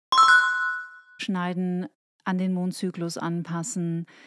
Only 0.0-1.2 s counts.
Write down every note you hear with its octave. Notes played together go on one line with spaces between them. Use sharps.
C6
E6
C6
F#6